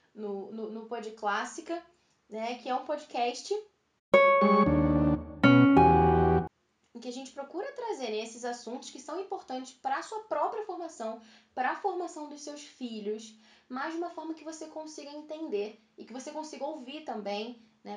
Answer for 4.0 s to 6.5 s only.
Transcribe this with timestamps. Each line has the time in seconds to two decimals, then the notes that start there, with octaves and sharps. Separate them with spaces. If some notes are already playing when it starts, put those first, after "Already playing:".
4.14 C#5
4.41 G3 G#3 C#6
4.66 D#2 D4
5.43 B2 C#4
5.77 E2 F#4 G4 G#5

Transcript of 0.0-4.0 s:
no, no, no Pod Clássica, né? Que é um podcast